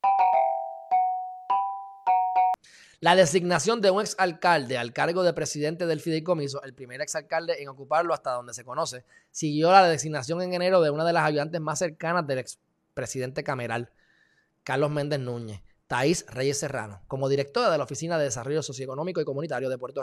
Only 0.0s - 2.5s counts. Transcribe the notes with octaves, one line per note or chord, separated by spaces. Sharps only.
G5 B5
F#5 A#5
E5 G5
F#5 A#5
G5 B5
F#5 A#5
F#5 A#5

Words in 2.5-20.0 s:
la designación de un exalcalde al cargo de presidente del fideicomiso, el primer exalcalde en ocuparlo hasta donde se conoce, siguió la designación en enero de una de las ayudantes más cercanas del expresidente cameral, Carlos Méndez Núñez. Thais Reyes Serrano, como directora de la Oficina de Desarrollo Socioeconómico y Comunitario de Puerto